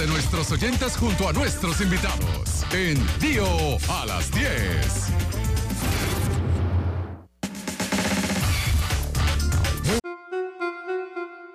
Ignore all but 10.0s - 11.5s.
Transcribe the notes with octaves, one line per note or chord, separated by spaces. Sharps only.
F4
F#4
F4
F#4
F4